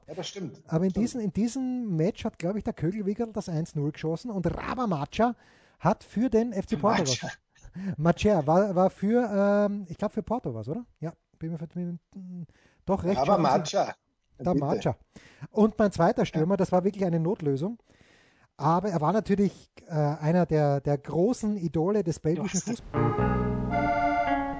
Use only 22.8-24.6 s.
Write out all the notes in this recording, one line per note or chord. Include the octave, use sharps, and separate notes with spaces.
A#2 D3 G#4
B1 G#3
D4 F5
C#4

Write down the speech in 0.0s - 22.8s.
Ja, das stimmt. Aber in, stimmt. Diesem, in diesem Match hat, glaube ich, der Kögelwickerl das 1-0 geschossen und Rabamacha hat für den FC Porto was. Macher war, war für, ähm, ich glaube für Porto was, oder? Ja, bin mir, bin, doch recht. Aber Macha. Der Macha. Und mein zweiter Stürmer, das war wirklich eine Notlösung. Aber er war natürlich äh, einer der, der großen Idole des belgischen Fußballs.